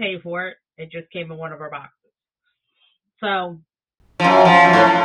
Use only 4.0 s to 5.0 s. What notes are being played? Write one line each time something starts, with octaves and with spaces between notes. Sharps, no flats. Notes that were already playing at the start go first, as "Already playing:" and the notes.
F3
F#2
F3
F#2
A2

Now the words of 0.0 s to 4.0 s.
pay for it, it just came in one of our boxes. So,